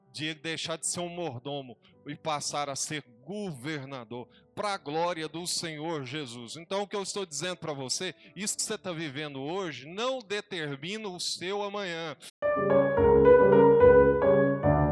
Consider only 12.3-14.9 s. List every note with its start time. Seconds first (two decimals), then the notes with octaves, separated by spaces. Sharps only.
12.42 D5
12.56 C#3 G3
12.70 C#5
12.97 C#2 A#4
13.25 B4
13.39 C#3 G3
13.52 A#4
13.80 C#2 B4
14.22 C#3 G3 C#5
14.63 D2 D5